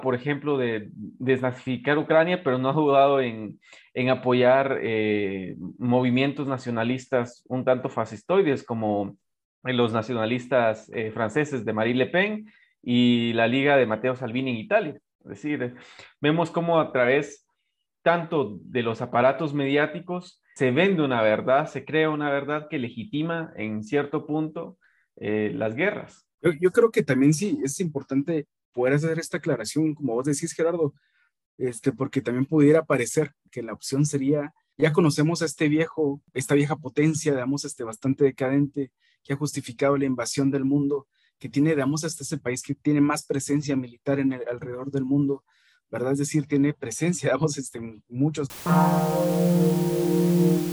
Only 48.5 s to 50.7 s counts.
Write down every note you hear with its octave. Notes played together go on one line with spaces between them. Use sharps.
D#3 F3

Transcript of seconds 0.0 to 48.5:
por ejemplo, de desnazificar Ucrania, pero no ha dudado en, apoyar eh, movimientos nacionalistas un tanto fascistoides como los nacionalistas eh, franceses de Marie Le Pen y la Liga de Matteo Salvini en Italia. Es decir, vemos cómo a través tanto de los aparatos mediáticos se vende una verdad, se crea una verdad que legitima en cierto punto eh, las guerras. Yo, creo que también sí es importante poder hacer esta aclaración, como vos decís, Gerardo, este, porque también pudiera parecer que la opción sería, ya conocemos a este viejo, esta vieja potencia, digamos, este, bastante decadente, que ha justificado la invasión del mundo, que tiene, digamos, este ese país que tiene más presencia militar en el, alrededor del mundo, ¿verdad? Es decir, tiene presencia, digamos, este, en muchos